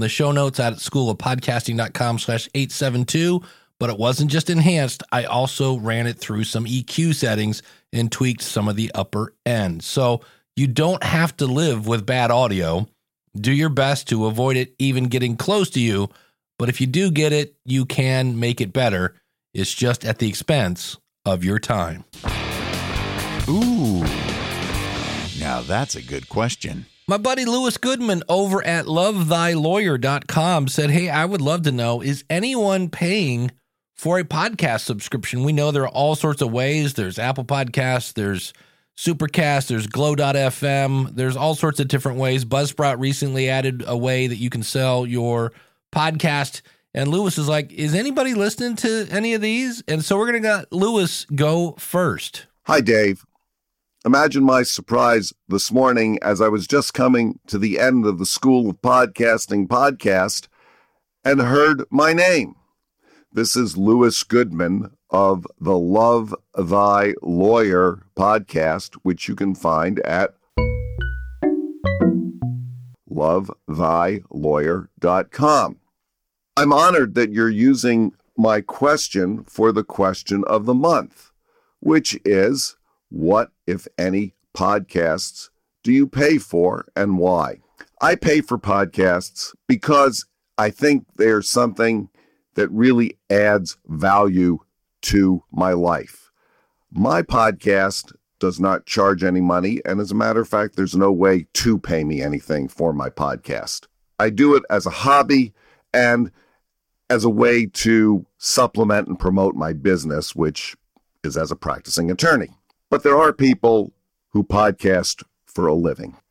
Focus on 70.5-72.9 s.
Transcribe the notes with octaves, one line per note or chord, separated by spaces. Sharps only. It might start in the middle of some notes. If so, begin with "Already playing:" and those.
A1 D2 A2 B4 C#7
B1 F#6
D4 D#4 F#4
F#2 C#5 B6
F3 F#3 A#3 B3 E4
B2